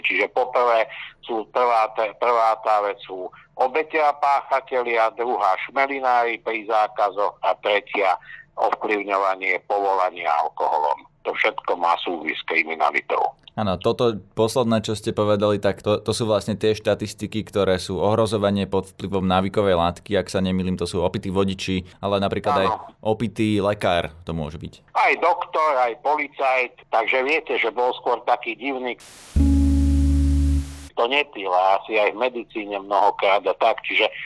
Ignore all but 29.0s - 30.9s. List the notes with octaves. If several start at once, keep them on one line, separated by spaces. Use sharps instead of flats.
D2 C#4